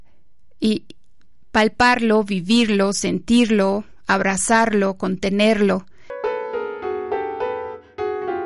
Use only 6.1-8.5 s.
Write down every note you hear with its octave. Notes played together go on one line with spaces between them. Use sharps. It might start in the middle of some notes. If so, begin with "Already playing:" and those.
Already playing: B4 C#5
A4 B4
G#4 A#4
F#4 G#4
G4 A4
A4 B4
F#4 G#4
F#4
F4 G4